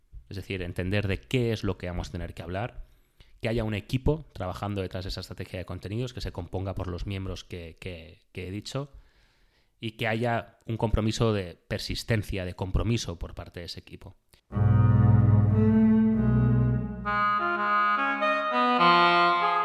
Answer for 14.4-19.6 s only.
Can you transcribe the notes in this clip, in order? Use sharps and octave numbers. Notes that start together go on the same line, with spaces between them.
B1 G#2
A3
B1 G#3
G#3
F4
G#3
C#4
D#5
B3
F3
G#4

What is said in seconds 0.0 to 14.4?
es decir, entender de qué es lo que vamos a tener que hablar, que haya un equipo trabajando detrás de esa estrategia de contenidos, que se componga por los miembros que, he dicho y que haya un compromiso de persistencia, de compromiso por parte de ese equipo.